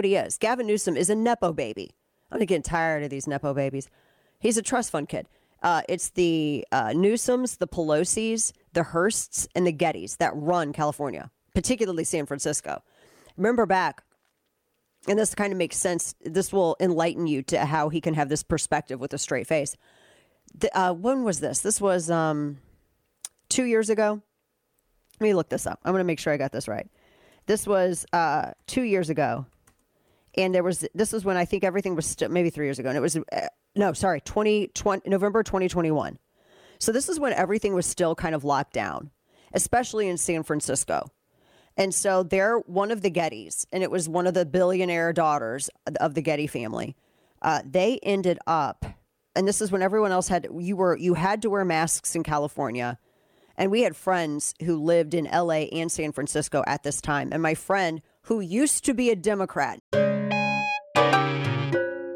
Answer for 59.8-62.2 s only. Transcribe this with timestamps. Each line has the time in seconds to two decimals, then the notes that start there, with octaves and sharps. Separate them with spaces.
59.93 C#3 G#3 C#5 D5
60.32 G#5
60.96 C#3 B3 C#4 D#4 A#4 D5
61.13 G4 G5 E6
61.44 A#2
61.72 C#4 F4 C5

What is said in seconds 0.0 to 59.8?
he is. Gavin Newsom is a Nepo baby. I'm getting tired of these Nepo babies. He's a trust fund kid. Uh, it's the uh, Newsoms, the Pelosi's, the Hearsts, and the Gettys that run California, particularly San Francisco. Remember back, and this kind of makes sense. This will enlighten you to how he can have this perspective with a straight face. The, uh, when was this? This was um, two years ago. Let me look this up. I'm going to make sure I got this right. This was uh, two years ago, and there was this was when I think everything was still maybe three years ago, and it was uh, no, sorry, 2020 November 2021. So this is when everything was still kind of locked down, especially in San Francisco. And so they're one of the Gettys, and it was one of the billionaire daughters of the Getty family. Uh, they ended up, and this is when everyone else had you were you had to wear masks in California, and we had friends who lived in L.A. and San Francisco at this time. And my friend who used to be a Democrat